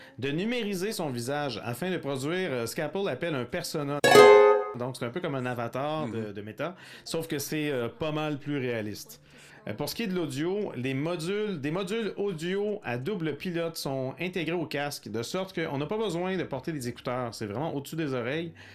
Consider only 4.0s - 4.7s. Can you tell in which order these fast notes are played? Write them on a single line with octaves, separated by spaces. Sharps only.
C#5 A5 F#5 G#4 C5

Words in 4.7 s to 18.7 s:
Donc, c'est un peu comme un avatar de, de Meta, sauf que c'est euh, pas mal plus réaliste. Euh, Pour ce qui est de l'audio, les modules, des modules audio à double pilote sont intégrés au casque, de sorte qu'on n'a pas besoin de porter des écouteurs. C'est vraiment au-dessus des oreilles.